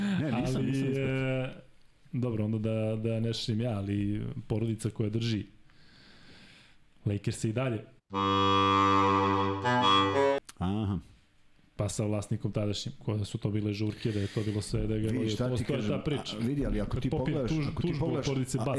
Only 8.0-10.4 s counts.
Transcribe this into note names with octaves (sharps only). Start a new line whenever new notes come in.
G2
B2
G2
C#3